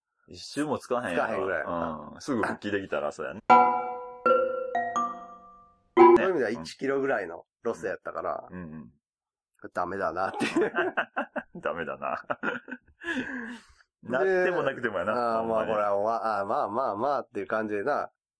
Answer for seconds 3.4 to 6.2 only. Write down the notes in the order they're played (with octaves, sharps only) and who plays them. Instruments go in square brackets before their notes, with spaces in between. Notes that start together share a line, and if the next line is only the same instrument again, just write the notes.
[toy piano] B4 F#5 G#5 B5 D#6
B4 C5
F5
D6
F4 F#4 A#4 G5 G#5 B5